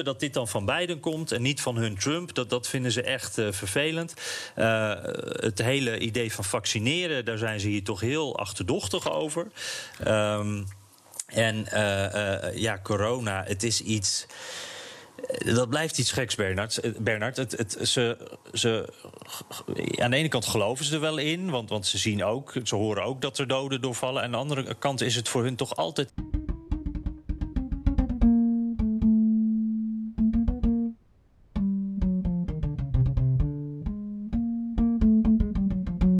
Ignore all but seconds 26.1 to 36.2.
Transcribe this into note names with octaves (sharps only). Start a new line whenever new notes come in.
D#4
D#4
E4
D#4
D4
D#4
D#4
D#4
D#4
C4
C#4
C#4
C4
B3
A#3
A3
A3
A3
A#3
B3
A#3
G3
F#3
F3
D#3
D3
C#3
C3
C#3
C3
D3
G#3
A#3
A#3
A3
A3
G#3
G3
F#3
F3
F#3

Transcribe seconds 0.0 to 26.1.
dat dit dan van beiden komt en niet van hun Trump, dat, dat vinden ze echt uh, vervelend. Uh, het hele idee van vaccineren, daar zijn ze hier toch heel achterdochtig over. Um, en uh, ja, corona, het is iets. Dat blijft iets geks, Bernard. Bernard het, het, ze, ze, aan de ene kant geloven ze er wel in, want, want ze zien ook, ze horen ook dat er doden doorvallen. Aan de andere kant is het voor hun toch altijd